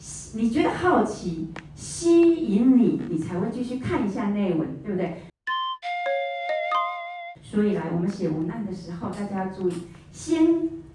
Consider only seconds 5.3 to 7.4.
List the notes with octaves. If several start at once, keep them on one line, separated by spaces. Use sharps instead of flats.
C6 A6
F5
C#5
D#5
C6 D#6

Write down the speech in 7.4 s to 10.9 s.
所以来，我们写文案的时候，大家要注意，先